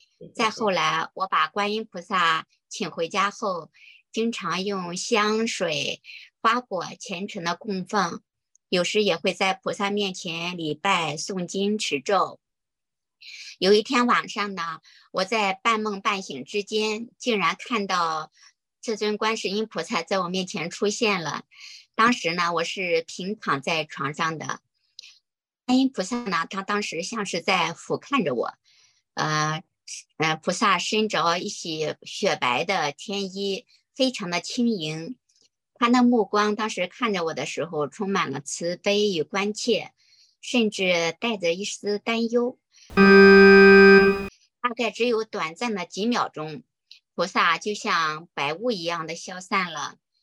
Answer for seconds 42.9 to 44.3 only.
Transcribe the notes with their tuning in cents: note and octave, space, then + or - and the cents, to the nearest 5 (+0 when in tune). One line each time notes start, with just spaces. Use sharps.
G3 +0 D#6 +0